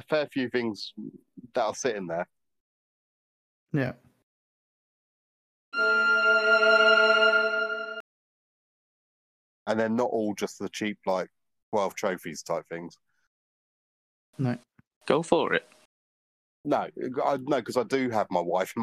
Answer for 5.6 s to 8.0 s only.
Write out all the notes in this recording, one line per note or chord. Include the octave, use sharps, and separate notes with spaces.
A3 F6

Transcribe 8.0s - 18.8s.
And they're not all just the cheap like twelve trophies type things. No, go for it. No, I, no, because I do have my wife and